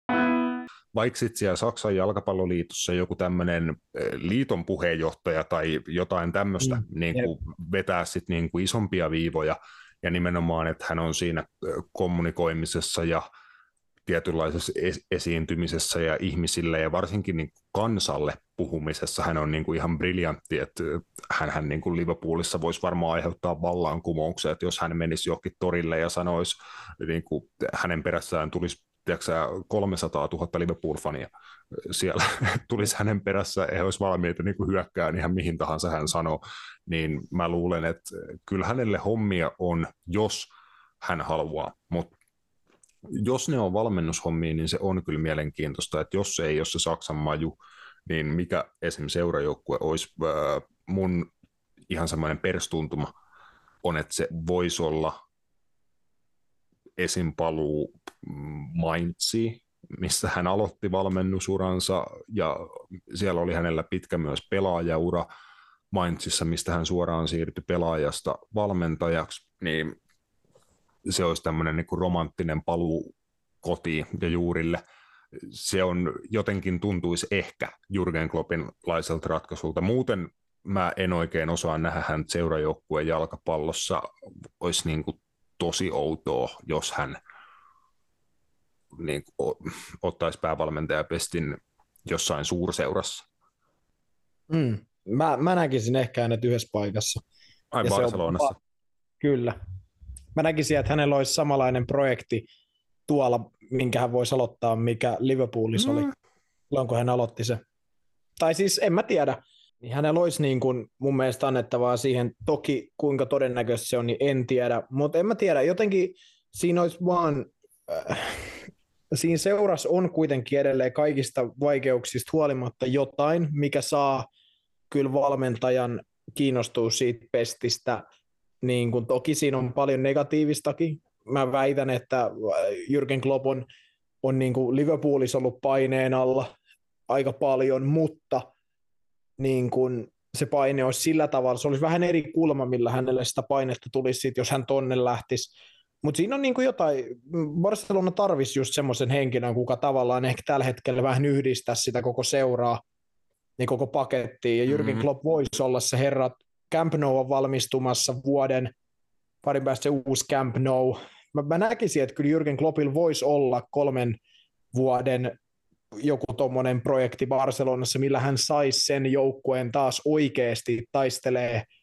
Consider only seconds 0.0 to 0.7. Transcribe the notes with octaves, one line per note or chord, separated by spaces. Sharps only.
B3 E4